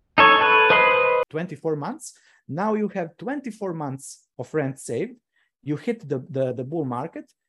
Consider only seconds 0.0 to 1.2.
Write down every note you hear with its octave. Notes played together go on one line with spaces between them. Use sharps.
D#4 A4 C#5
A4 B4
B4 C5 D#5 B5 C6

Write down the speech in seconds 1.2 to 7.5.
24 months. Now you have 24 months of rent saved you hit the, the, the bull market,